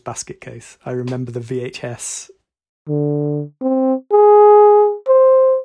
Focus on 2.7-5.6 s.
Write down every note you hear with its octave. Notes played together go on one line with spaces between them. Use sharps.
D3
C4
G#4
C5